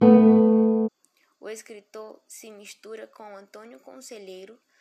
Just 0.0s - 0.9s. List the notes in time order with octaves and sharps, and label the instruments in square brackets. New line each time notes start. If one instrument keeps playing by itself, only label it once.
[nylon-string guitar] A3 B3